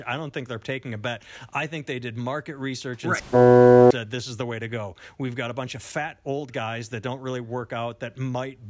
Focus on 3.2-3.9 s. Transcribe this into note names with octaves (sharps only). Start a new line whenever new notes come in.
B2